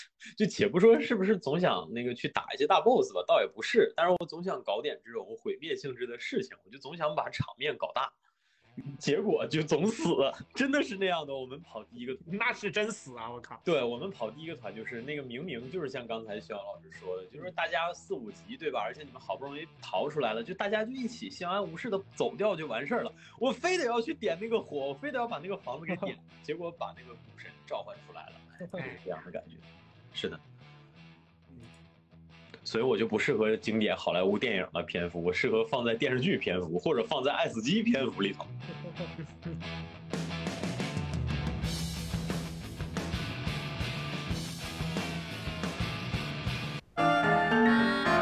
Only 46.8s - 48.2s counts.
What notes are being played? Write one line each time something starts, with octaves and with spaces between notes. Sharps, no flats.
E3 D4 F5 D6
E2 G#3 F5 A5
A#3 A4 G6 F7
F#1 C#4 A#6
G3
E1 A#1 F4 E5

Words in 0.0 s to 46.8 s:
就且不说是不是总想那个去打一些大 boss 吧，倒也不是，但是我总想搞点这种毁灭性质的事情，我就总想把场面搞大，结果就总死，真的是那样的。我们跑第一个，那是真死啊！我靠，对我们跑第一个团就是那个明明就是像刚才徐阳老师说的，就是大家四五级对吧？而且你们好不容易逃出来了，就大家就一起相安无事的走掉就完事儿了。我非得要去点那个火，我非得要把那个房子给点， 结果把那个古神召唤出来了，就是这样的感觉。是的，所以我就不适合经典好莱坞电影的篇幅，我适合放在电视剧篇幅或者放在爱死机篇幅里头。